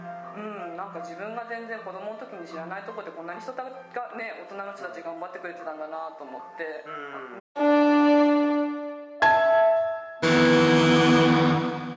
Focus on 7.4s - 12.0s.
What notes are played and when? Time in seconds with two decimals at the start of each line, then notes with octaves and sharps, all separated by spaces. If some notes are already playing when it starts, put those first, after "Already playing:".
7.58 D4 D5
9.22 E5 A5 G#6
10.23 F2 D#3 E3 B3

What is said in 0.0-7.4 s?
うんなんか自分が全然子供の時に知らないとこでこんなに人がね大人の人たち頑張ってくれてたんだなと思って、うん。